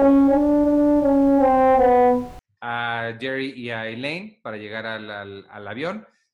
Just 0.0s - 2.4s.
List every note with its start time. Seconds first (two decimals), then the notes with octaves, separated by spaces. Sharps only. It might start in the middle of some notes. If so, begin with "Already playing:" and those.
Already playing: C#4
0.30 D4
0.66 D4
1.03 C#4
1.40 C4
1.76 B3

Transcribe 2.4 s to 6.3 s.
a Jerry y a Elaine para llegar al, avión.